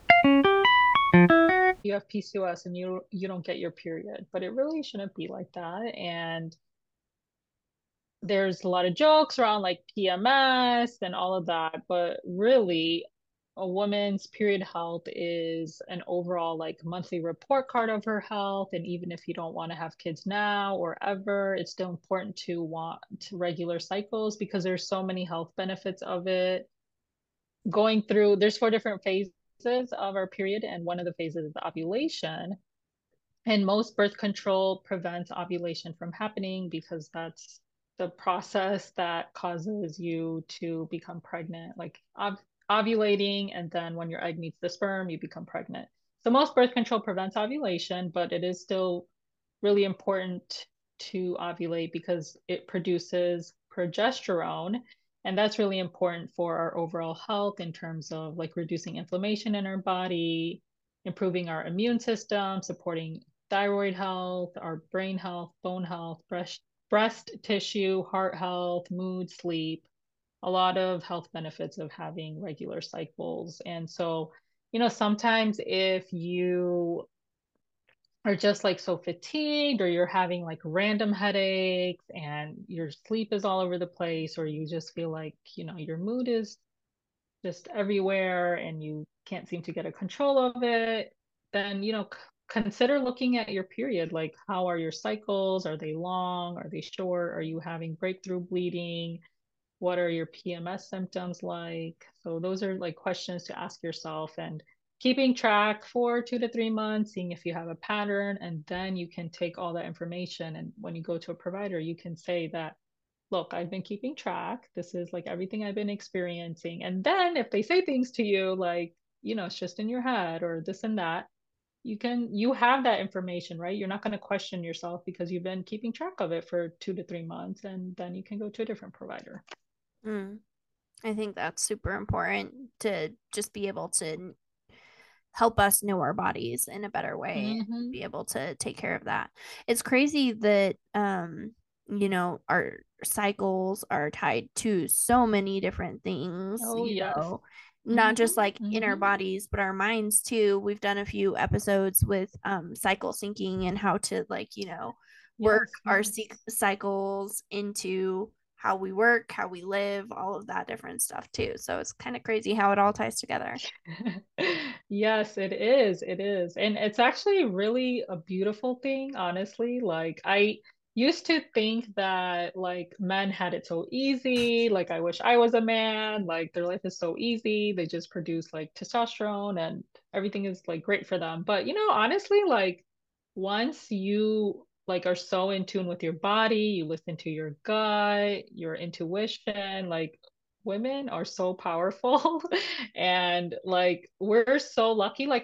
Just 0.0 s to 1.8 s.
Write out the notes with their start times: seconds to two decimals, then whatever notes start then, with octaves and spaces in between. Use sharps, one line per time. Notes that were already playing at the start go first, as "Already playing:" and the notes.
0.10 F5
0.24 C#4
0.45 G4
0.65 B5
0.95 C#6
1.14 F3
1.30 E4
1.49 F#4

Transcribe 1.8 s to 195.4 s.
you have PCOS and you you don't get your period. But it really shouldn't be like that. And there's a lot of jokes around like PMS and all of that. But really a woman's period health is an overall like monthly report card of her health and even if you don't want to have kids now or ever it's still important to want regular cycles because there's so many health benefits of it. Going through there's four different phases of our period and one of the phases is ovulation. And most birth control prevents ovulation from happening because that's the process that causes you to become pregnant. Like ovulating and then when your egg meets the sperm you become pregnant. So most birth control prevents ovulation but it is still really important to ovulate because it produces progesterone and that's really important for our overall health in terms of like reducing inflammation in our body, improving our immune system, supporting thyroid health, our brain health, bone health, breast, breast tissue, heart health, mood, sleep, a lot of health benefits of having regular cycles. And so, you know, sometimes if you are just like so fatigued or you're having like random headaches and your sleep is all over the place or you just feel like you know your mood is just everywhere and you can't seem to get a control of it then you know consider looking at your period. Like how are your cycles? Are they long? Are they short? Are you having breakthrough bleeding what are your pms symptoms like so those are like questions to ask yourself and keeping track for two to three months, seeing if you have a pattern, and then you can take all that information. And when you go to a provider, you can say that, look, I've been keeping track. This is like everything I've been experiencing. And then if they say things to you like, you know, it's just in your head or this and that, you can you have that information right you're not going to question yourself because you've been keeping track of it for two to three months and then you can go to a different provider mm. i think that's super important to just be able to help us know our bodies in a better way mm-hmm. and be able to take care of that. It's crazy that um you know our cycles are tied to so many different things, oh, know, not mm-hmm. just like mm-hmm. in our mm-hmm. bodies but our minds too. We've done a few episodes with um cycle syncing and how to like, you know, work yes, our cycles into how we work, how we live, all of that different stuff too. So it's kind of crazy how it all ties together. yes, it is. It is. And it's actually really a beautiful thing, honestly. Like I used to think that like men had it so easy, like I wish I was a man, like their life is so easy. They just produce like testosterone and everything is like great for them. But you know, honestly, like once you like are so in tune with your body, you listen to your gut, your intuition, like women are so powerful. And like we're so lucky like